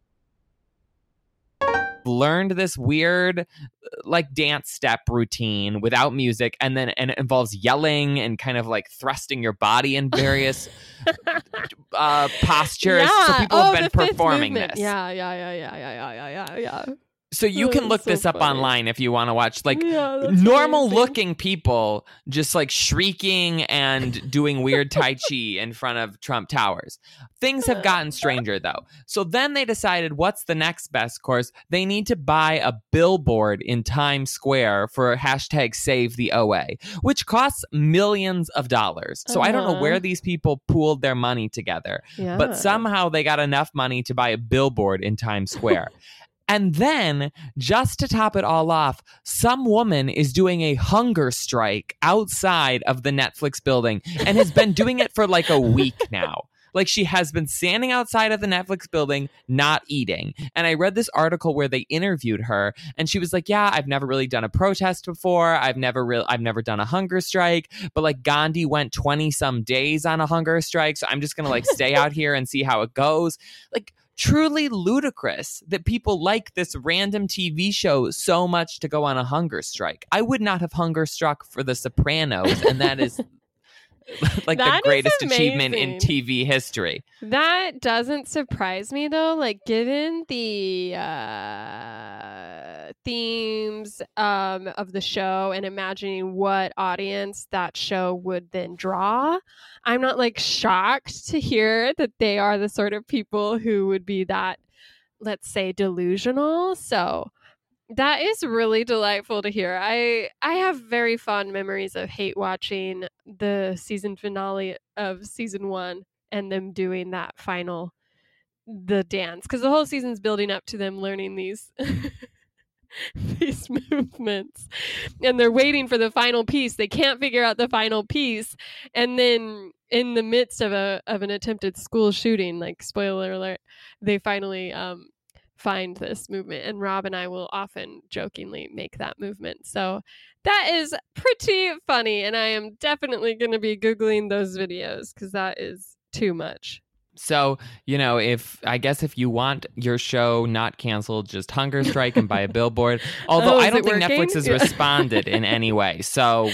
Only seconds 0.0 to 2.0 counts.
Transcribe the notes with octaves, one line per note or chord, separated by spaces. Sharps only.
C#5
A#4
G5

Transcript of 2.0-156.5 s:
learned this weird, uh, like dance step routine without music, and then and it involves yelling and kind of like thrusting your body in various uh, postures. So people oh, have been performing this. Yeah, yeah, yeah, yeah, yeah, yeah, yeah, yeah. So you Oh, can look so this up funny. online if you want to watch like Yeah, normal looking people just like shrieking and doing weird tai chi in front of Trump Towers. Things have gotten stranger though. So then they decided what's the next best course? They need to buy a billboard in Times Square for hashtag save the OA, which costs millions of dollars. So I don't know Uh-huh. where these people pooled their money together Yeah. but somehow they got enough money to buy a billboard in Times Square. and then, just to top it all off, some woman is doing a hunger strike outside of the Netflix building and has been doing it for like a week now. Like she has been standing outside of the Netflix building, not eating. And I read this article where they interviewed her, and she was like, "Yeah, I've never really done a protest before. I've never really, I've never done a hunger strike. But like Gandhi went twenty some days on a hunger strike, so I'm just gonna like stay out here and see how it goes." Like truly ludicrous that people like this random TV show so much to go on a hunger strike. I would not have hunger struck for The Sopranos, and that is. like That the greatest achievement in. TV history. That doesn't surprise me though. Like given the uh, themes um, of the show and imagining what audience that show would then draw, I'm not like shocked to hear that they are the sort of people who would be that, let's say, delusional. So that is really delightful to hear. I I have very fond memories of hate watching the season finale of season one and them doing that final the dance because the whole season's building up to them learning these these movements. And they're waiting for the final piece. They can't figure out the final piece. And then in the midst of a of an attempted school shooting like spoiler alert they finally um find this movement and rob and i will often jokingly make that movement so that is pretty funny and i am definitely going to be googling those videos because that is too much So, you know, if I guess if you want your show not canceled, just hunger strike and buy a billboard. Although Oh, I don't think working? Netflix has Yeah. responded in any way. So